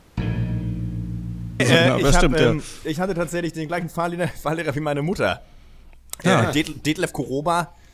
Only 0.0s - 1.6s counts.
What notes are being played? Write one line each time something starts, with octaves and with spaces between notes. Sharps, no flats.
A#1 A2 D#3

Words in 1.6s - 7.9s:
Nee, Sachen. äh, Aber ich, das hab, stimmt, ähm, ich hatte tatsächlich den gleichen Fahrlehrer, Fahrlehrer wie meine Mutter. Ja. Äh, Det- Detlef Koroba,